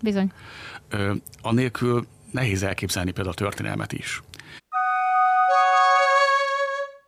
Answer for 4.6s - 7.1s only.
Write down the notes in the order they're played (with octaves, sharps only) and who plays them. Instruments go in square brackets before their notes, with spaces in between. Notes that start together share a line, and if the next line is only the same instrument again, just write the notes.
[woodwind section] F#5 D#6
[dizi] C#5